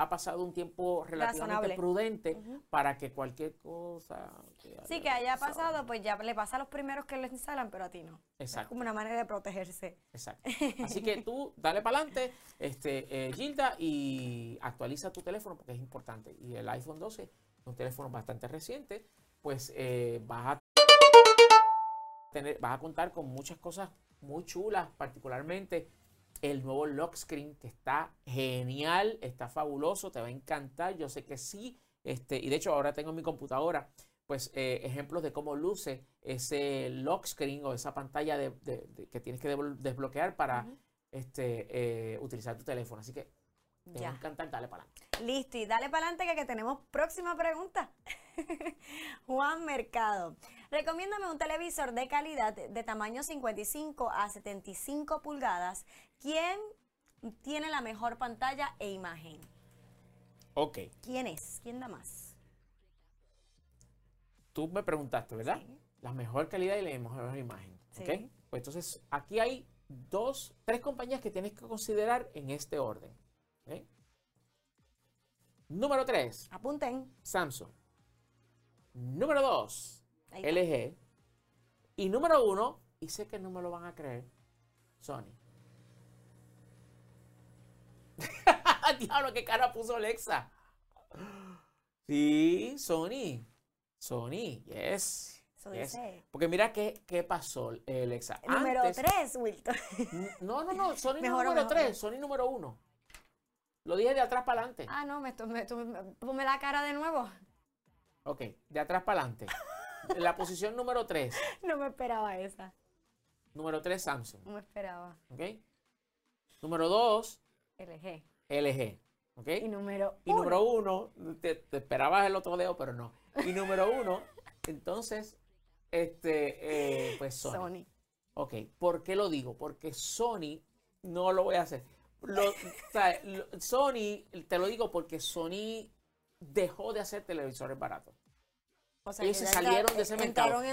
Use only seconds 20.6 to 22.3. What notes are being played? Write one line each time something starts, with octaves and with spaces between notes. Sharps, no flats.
D5
D5
C#5
A#4
A4
A#4
A4